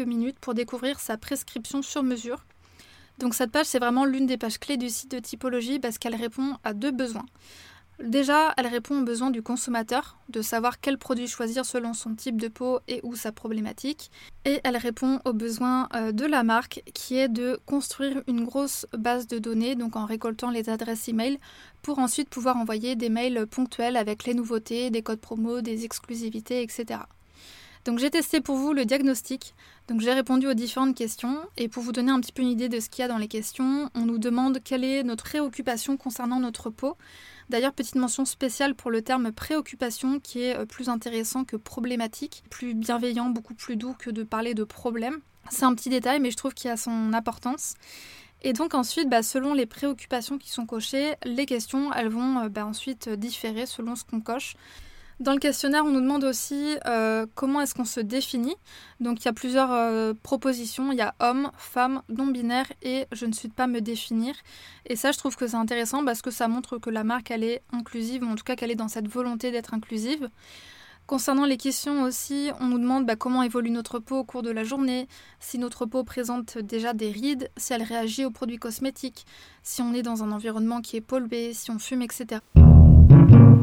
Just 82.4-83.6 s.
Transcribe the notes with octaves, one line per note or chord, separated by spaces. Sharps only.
E1 D#2
C#3 E3
A2 C#3 A#3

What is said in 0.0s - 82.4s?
minutes pour découvrir sa prescription sur mesure. Donc cette page, c'est vraiment l'une des pages clés du site de typologie parce qu'elle répond à deux besoins. Déjà, elle répond aux besoins du consommateur, de savoir quel produit choisir selon son type de peau et ou sa problématique. Et elle répond aux besoins euh, de la marque, qui est de construire une grosse base de données, donc en récoltant les adresses e-mail, pour ensuite pouvoir envoyer des mails ponctuels avec les nouveautés, des codes promo, des exclusivités, etc. Donc j'ai testé pour vous le diagnostic. Donc j'ai répondu aux différentes questions et pour vous donner un petit peu une idée de ce qu'il y a dans les questions, on nous demande quelle est notre préoccupation concernant notre peau. D'ailleurs, petite mention spéciale pour le terme préoccupation qui est euh, plus intéressant que problématique, plus bienveillant, beaucoup plus doux que de parler de problème. C'est un petit détail, mais je trouve qu'il a son importance. Et donc ensuite, bah, selon les préoccupations qui sont cochées, les questions, elles vont euh, bah, ensuite différer selon ce qu'on coche. Dans le questionnaire, on nous demande aussi euh, comment est-ce qu'on se définit. Donc il y a plusieurs euh, propositions. Il y a homme, femme, non-binaire et je ne suis pas me définir. Et ça, je trouve que c'est intéressant parce que ça montre que la marque, elle est inclusive, ou en tout cas qu'elle est dans cette volonté d'être inclusive. Concernant les questions aussi, on nous demande bah, comment évolue notre peau au cours de la journée, si notre peau présente déjà des rides, si elle réagit aux produits cosmétiques, si on est dans un environnement qui est pollué, si on fume, etc.